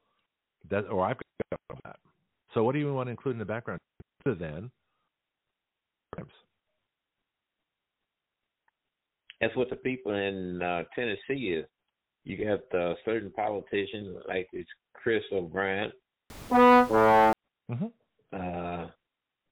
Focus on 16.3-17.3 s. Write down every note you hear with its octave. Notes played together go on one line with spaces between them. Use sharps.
B3
A2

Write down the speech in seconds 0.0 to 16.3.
That, or I've got a problem with that. So what do you want to include in the background other than crimes? That's what the people in uh, Tennessee is. You got uh, certain politicians like this Chris O'Brien